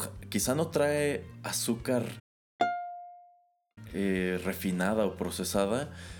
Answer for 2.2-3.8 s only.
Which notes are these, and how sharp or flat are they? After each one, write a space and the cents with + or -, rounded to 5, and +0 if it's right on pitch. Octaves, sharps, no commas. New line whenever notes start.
F5 +20